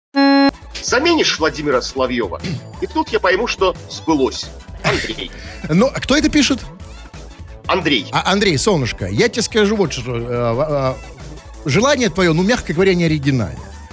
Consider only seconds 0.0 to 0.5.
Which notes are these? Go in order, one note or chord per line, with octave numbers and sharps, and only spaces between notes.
C#4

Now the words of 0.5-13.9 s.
заменишь Владимира Соловьева. И тут я пойму, что сбылось. Андрей. Ну, а кто это пишет? Андрей. А, Андрей, солнышко, я тебе скажу вот что. э, э, желание твое, ну, мягко говоря, не оригинальное.